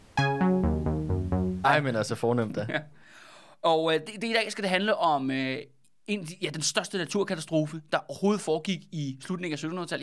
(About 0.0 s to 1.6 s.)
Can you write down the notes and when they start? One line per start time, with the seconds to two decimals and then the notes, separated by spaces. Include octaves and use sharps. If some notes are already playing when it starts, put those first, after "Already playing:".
0.17 C#3 G#5
0.41 F#3
0.63 D#2
0.86 D#2
1.09 F#2
1.32 F#2